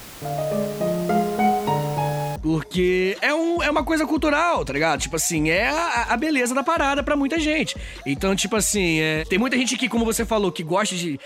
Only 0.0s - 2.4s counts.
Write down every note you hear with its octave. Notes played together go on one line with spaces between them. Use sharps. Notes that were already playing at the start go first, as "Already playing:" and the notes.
D3 F5
D#5
G#3 D5
F3 D#5
G#3 F5
G#3 F#5
D3 A#5
D3 G#5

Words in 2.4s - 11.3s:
porque é, um, é uma coisa cultural, tá ligado? Tipo assim, é a, a beleza da parada pra muita gente. Então, tipo assim, é, tem muita gente que, como você falou, que gosta de.